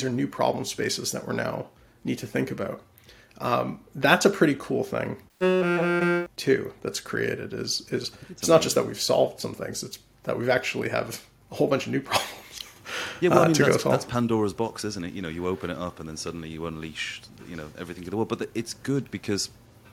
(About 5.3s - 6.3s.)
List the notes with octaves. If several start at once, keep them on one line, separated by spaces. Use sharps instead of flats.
F#3
F3
E3
F3
F3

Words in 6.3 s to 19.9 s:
too. That's created is is it's, it's not just that we've solved some things; it's that we've actually have a whole bunch of new problems. Yeah, well, uh, I mean, that's, that's, Pandora's box, isn't it? You know, you open it up and then suddenly you unleash, you know, everything in the world. But it's good because